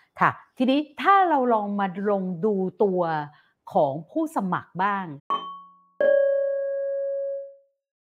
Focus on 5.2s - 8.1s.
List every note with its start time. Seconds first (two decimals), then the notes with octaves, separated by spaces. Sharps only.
5.30 C#6
6.01 C#5 D5